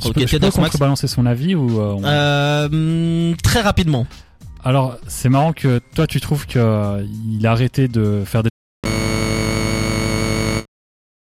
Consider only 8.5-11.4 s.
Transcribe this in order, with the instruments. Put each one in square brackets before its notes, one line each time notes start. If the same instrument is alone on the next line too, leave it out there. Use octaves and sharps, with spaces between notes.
[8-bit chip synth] G1 A2 C#7